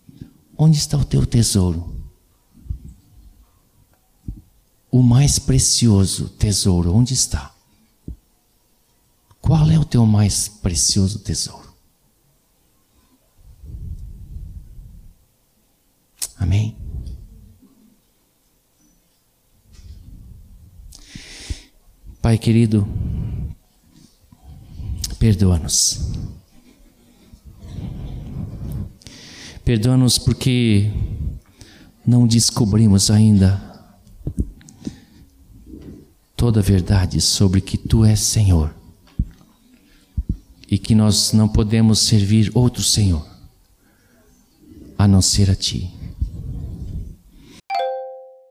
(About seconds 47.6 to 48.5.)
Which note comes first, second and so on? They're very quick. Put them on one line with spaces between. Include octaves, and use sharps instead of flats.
G5 F5 C5